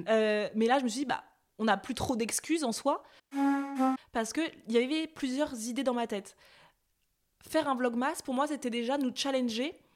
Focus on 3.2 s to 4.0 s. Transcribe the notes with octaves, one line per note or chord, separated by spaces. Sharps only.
C#4
C4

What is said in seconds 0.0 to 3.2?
Euh, mais là, je me suis dit, bah, on n'a plus trop d'excuses en soi,